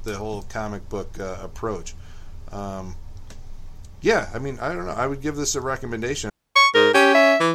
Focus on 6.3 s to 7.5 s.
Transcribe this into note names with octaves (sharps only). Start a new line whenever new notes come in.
C#6
G#2 A#4
C#4 G4
E5
E3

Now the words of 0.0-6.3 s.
the whole comic book uh, approach. Um, yeah i mean i don't know. I would give this a recommendation.